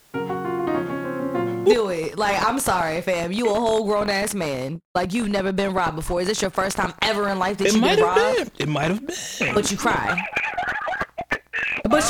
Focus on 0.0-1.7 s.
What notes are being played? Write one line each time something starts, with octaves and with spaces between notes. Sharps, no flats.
C#3 F#3 A#4
F#4
F4
F4
D#4
C#3 F3 C#4
C#4
C4
C#4
A#2 F#3 F4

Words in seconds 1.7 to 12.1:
do it. Like, I'm sorry, fam. You a whole grown ass man. Like, you've never been robbed before. Is this your first time ever in life that It you've been robbed? been. It might have been. But you cry. But